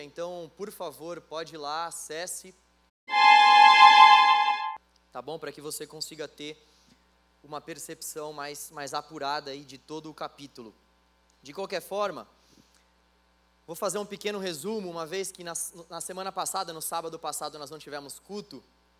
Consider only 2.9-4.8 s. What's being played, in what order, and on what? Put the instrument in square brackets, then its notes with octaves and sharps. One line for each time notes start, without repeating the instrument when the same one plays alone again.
[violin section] G#5 A5 C6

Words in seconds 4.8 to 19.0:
tá bom? Para que você consiga ter uma percepção mais, mais apurada aí de todo o capítulo. De qualquer forma, vou fazer um pequeno resumo, uma vez que na, na semana passada, no sábado passado, nós não tivemos culto,